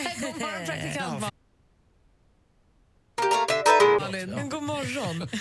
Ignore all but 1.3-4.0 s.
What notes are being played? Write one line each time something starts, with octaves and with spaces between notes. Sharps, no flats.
A#3 G4
A3 A#3 F5 A#5
D3 E5
D#4 A4 B4 E5
A#2 D3 G#3 E4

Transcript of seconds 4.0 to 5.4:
Malin. Ja. God morgon.